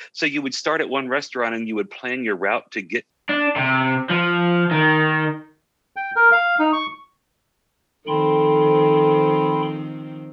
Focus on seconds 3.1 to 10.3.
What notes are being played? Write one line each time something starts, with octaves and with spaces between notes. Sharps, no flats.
D4
C3
F3
D#3
G5
A#4
F5
D#4
C#6
D#3 F3 C4 A4 G5 B5 C6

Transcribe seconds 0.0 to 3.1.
So you would start at one restaurant and you would plan your route to get